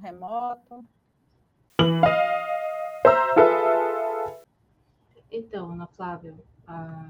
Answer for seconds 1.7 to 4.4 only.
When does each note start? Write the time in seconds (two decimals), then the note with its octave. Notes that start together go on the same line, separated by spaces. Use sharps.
1.79 E3 F#7
2.03 D#5 F5
3.05 C5 E5 A#5 E6
3.36 F4 G#4 A4 B4 E5